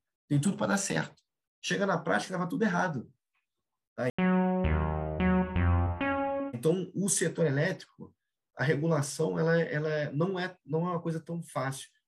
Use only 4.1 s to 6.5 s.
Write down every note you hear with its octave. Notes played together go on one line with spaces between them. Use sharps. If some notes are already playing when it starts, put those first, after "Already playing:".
F#3
D#2
F#3
F2
C#4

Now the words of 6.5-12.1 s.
Então, o setor elétrico, a regulação, ela, ela não, é, não é uma coisa tão fácil.